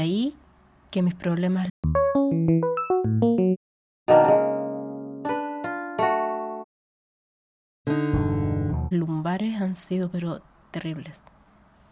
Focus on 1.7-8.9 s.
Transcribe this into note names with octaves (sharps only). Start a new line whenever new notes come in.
D#2
C#5
C#4
E3
E3
B4
E6
F#4
A2
A#3
F#3
B2 D#3 A#3 D4
C#3 G#3
D4 B4
F4
A3 F#4
D3 D#4
E1 G2
D#2 B2 F3